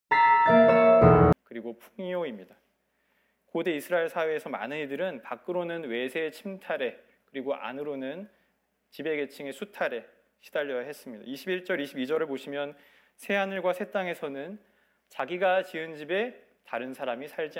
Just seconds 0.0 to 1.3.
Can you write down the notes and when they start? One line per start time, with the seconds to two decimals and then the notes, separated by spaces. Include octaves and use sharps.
0.11 A#5 E6 A6 B6 C7
0.46 A#3 E5 A6
0.68 C#5 C#6 E6
1.01 B1 E2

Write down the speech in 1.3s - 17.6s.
그리고 풍요입니다. 고대 이스라엘 사회에서 많은 이들은 밖으로는 외세의 침탈에 그리고 안으로는 지배계층의 수탈에 시달려야 했습니다. 21절, 22절을 보시면 새 하늘과 새 땅에서는 자기가 지은 집에 다른 사람이 살지